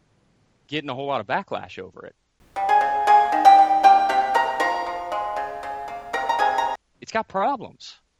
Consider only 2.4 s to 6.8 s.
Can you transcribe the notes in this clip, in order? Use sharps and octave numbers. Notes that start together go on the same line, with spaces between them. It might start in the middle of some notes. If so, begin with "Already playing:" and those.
G3
G#4 G#5
C#3
A#3 G#4 G#5
D#3
G4 G5
G3
A#3 G4 G5
C3 G4 G5
C3 A#4 A#5
F3 A#4 A#5
F3
G#3
C#3
C#3
A#3
C3 A#4 A#5
A#5
C3 G#4 G#5
A#5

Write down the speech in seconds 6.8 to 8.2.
It's got problems.